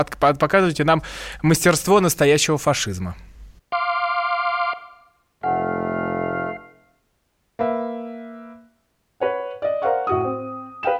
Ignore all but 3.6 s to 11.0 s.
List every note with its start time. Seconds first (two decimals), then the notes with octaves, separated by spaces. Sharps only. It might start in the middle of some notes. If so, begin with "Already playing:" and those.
3.72 F5 C6 D6
5.43 F1 A3 F5 F#5 G#5
7.59 A#3 B4 E5
9.20 B4 C#5 F#5
9.62 D5 D#5
9.82 A#4 C5 D5 F5 F#5 C#6
10.07 A2 F#4 D#6
10.25 C4
10.83 B4 F5 G5 E7